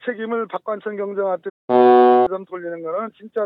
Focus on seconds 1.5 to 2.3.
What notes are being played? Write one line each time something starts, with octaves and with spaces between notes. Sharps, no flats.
B2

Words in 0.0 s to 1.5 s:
책임을 박관천 경장한테